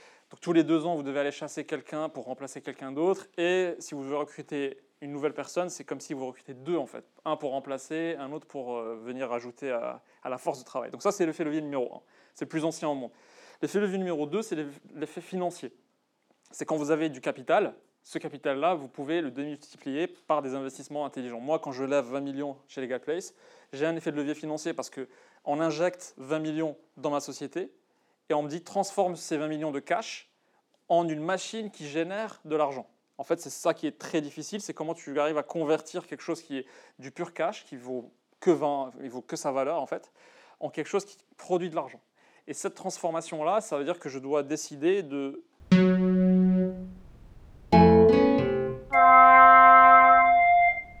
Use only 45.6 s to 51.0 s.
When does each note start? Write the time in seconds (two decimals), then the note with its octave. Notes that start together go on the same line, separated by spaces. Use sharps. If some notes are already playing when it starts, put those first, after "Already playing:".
45.72 F#3
47.72 F2 A3 E4 G#5
48.09 B3 C#4
48.38 C3
48.93 C4 F5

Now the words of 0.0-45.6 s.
Donc tous les deux ans, vous devez aller chasser quelqu'un pour remplacer quelqu'un d'autre, et si vous voulez recruter une nouvelle personne, c'est comme si vous recrutez deux en fait. Un pour remplacer, un autre pour euh, venir ajouter à, à la force de travail. Donc ça, c'est l'effet levier numéro un. C'est le plus ancien au monde. L'effet levier numéro 2, c'est l'effet financier. C'est quand vous avez du capital, ce capital-là, vous pouvez le démultiplier par des investissements intelligents. Moi, quand je lève 20 millions chez Legal Place, j'ai un effet de levier financier parce qu'on injecte 20 millions dans ma société et on me dit transforme ces 20 millions de cash en une machine qui génère de l'argent. En fait, c'est ça qui est très difficile, c'est comment tu arrives à convertir quelque chose qui est du pur cash, qui vaut que 20, il vaut que sa valeur en fait, en quelque chose qui produit de l'argent. Et cette transformation-là, ça veut dire que je dois décider de